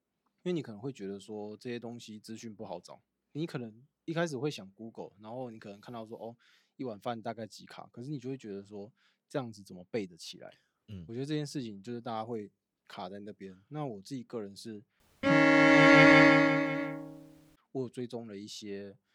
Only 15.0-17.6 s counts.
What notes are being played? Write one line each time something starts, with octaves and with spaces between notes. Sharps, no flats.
D#3 C#4